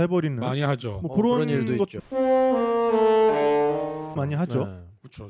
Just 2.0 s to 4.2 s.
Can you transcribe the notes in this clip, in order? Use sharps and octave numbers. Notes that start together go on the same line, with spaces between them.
C4
A#3
A3
D3
D#3